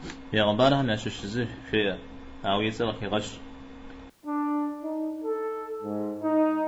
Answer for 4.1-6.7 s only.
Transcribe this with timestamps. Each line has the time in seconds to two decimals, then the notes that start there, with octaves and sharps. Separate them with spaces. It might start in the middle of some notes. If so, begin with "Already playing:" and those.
4.25 D4
4.82 D#4
5.24 A4
5.82 G#2
6.23 D#4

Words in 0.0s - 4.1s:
پیغمبر هم یاشش زج شيء أو يسأل خي غش.